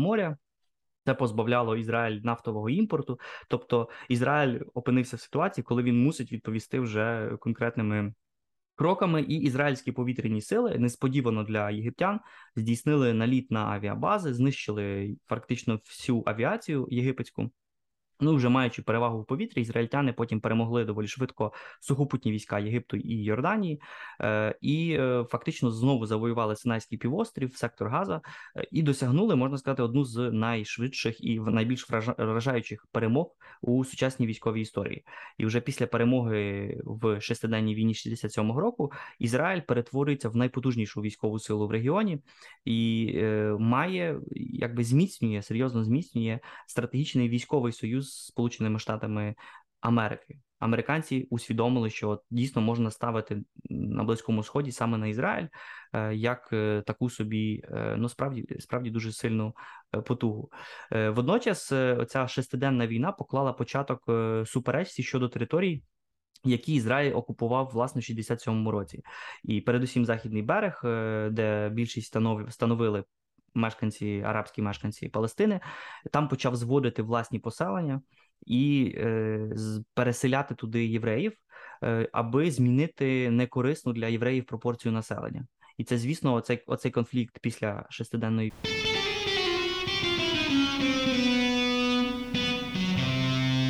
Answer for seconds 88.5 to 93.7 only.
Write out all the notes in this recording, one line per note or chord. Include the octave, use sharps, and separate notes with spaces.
A4
A4
G4
G#4
G4
F#4
F4
F#4
G4
F4
E4
D#4
C#4
C4
C4
B3
B3
F#3
C3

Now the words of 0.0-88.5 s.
моря. Це позбавляло Ізраїль нафтового імпорту. Тобто Ізраїль опинився в ситуації, коли він мусить відповісти вже конкретними кроками, і ізраїльські повітряні сили несподівано для єгиптян здійснили наліт на авіабази, знищили фактично всю авіацію єгипетську. Ну, вже маючи перевагу в повітрі, ізраїльтяни потім перемогли доволі швидко сухопутні війська Єгипту і Йорданії, е, і е, фактично знову завоювали Синайський півострів, сектор Газа, е, і досягнули, можна сказати, одну з найшвидших і найбільш вражаючих перемог у сучасній військовій історії. І вже після перемоги в шестиденній війні 67-го року Ізраїль перетворюється в найпотужнішу військову силу в регіоні і має якби зміцнює серйозно зміцнює стратегічний військовий союз з Сполученими Штатами Америки. Американці усвідомили, що дійсно можна ставити на близькому сході саме на Ізраїль е, як е, таку собі, е, ну справді справді дуже сильну потугу. Водночас, ця шестиденна війна поклала початок суперечці щодо територій. Які Ізраїль окупував власне в 67-му році, і передусім західний берег, де більшість становили мешканці, арабські мешканці Палестини, там почав зводити власні поселення і е, переселяти туди євреїв, е, аби змінити некорисну для євреїв пропорцію населення. І це, звісно, оцей, оцей конфлікт після шестиденної